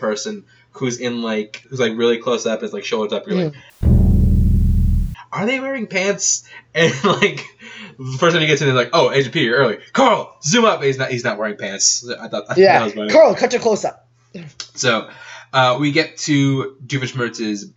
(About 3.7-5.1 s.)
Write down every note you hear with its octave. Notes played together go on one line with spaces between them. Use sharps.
D#1 B1 G#2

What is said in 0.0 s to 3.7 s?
person who's in like who's like really close up, is like shoulders up, you're like,